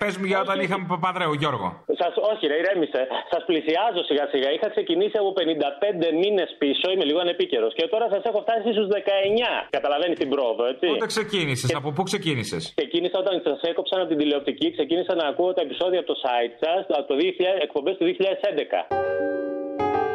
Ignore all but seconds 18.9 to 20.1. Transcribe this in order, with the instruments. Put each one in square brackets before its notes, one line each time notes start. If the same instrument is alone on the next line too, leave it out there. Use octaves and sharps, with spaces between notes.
[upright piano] G4 [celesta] C#5
[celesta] A#4
D4
F#4
D4
D4
[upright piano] G#4 [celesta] F#5
[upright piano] G4 [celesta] A4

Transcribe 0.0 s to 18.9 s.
Πες μου για όταν είχαμε Παπαδρέου, Γιώργο. Σας, όχι, ρε, ηρέμησε. Σας πλησιάζω σιγά σιγά. Είχα ξεκινήσει από 55 μήνες πίσω, είμαι λίγο ανεπίκαιρος. Και τώρα σας έχω φτάσει στους 19. Καταλαβαίνεις την πρόοδο, έτσι. Πότε ξεκίνησες, από πού ξεκίνησες; Ξεκίνησα όταν σας έκοψαν από την τηλεοπτική, ξεκίνησα να ακούω τα επεισόδια από το site σας, από το 2000, εκπομπές του 2011.